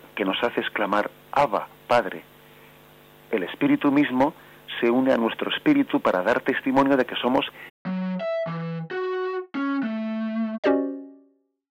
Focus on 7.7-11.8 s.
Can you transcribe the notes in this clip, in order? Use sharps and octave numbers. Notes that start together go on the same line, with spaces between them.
F#3
E5
E3
F#4
C#4
A3
C#4 F#4 G4 C5 D5 D#5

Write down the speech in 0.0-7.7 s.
que nos hace exclamar, Abba, Padre. El espíritu mismo se une a nuestro espíritu para dar testimonio de que somos